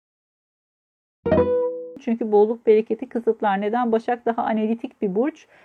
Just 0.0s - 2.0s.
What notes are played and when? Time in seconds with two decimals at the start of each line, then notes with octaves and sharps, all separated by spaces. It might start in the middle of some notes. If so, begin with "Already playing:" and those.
1.26 A#4
1.31 D#5
1.37 B4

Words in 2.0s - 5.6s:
Çünkü bolluk bereketi kısıtlar. Neden? Başak daha analitik bir burç.